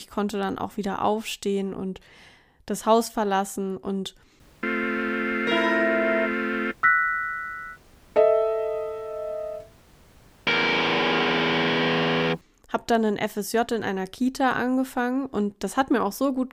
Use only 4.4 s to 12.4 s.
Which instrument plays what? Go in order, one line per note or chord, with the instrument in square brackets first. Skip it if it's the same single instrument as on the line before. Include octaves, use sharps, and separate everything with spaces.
[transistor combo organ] A3 C4 F4
[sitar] E4 A#4
[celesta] E6 F#6 A#6 B6
[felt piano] A4 D#5 E5
[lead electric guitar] E2 A#4